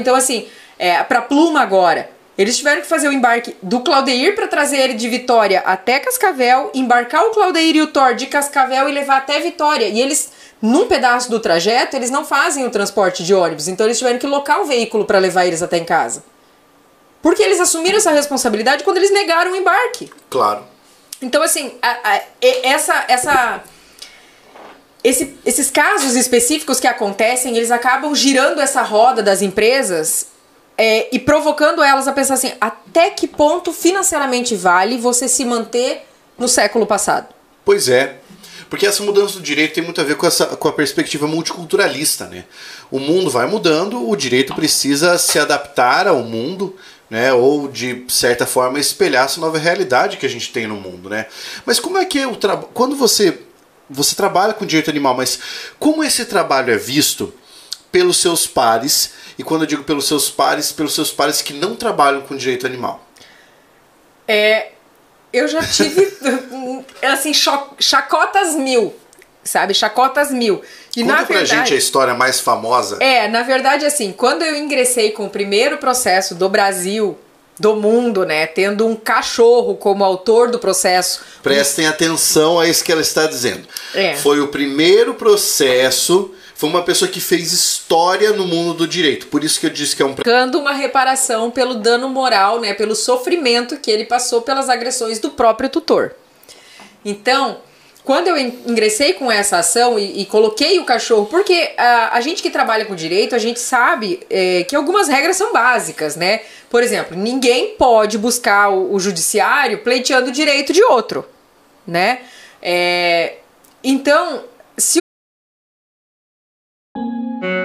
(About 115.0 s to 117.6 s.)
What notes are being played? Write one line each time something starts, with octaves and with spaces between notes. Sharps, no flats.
A#3 C4 G#5
F#3